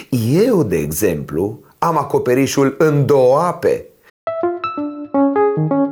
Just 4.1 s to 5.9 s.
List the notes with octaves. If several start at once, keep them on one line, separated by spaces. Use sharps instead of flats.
E5
F4
E6
D4
C#4
G#4
D#3
C#4